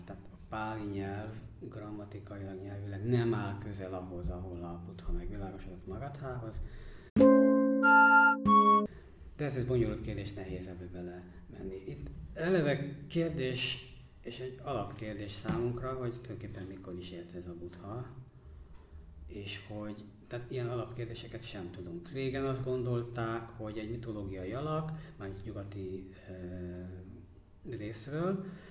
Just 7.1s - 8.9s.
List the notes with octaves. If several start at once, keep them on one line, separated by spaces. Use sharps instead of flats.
A3 C#4 C5
A5 F6
G#3 C#6